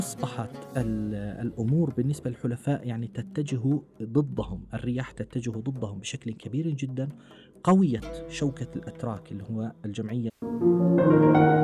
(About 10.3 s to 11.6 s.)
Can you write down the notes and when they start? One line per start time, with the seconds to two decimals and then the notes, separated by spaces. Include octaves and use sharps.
10.42 A#3
10.61 F3
10.80 C#4
10.97 D#3 C5
11.10 A#4
11.17 A#3
11.23 A#4
11.35 D#3 F#5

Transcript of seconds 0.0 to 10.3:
أصبحت الأمور بالنسبة للحلفاء يعني تتجه ضدهم الرياح تتجه ضدهم بشكل كبير جدا. قويت شوكة الأتراك اللي هو الجمعية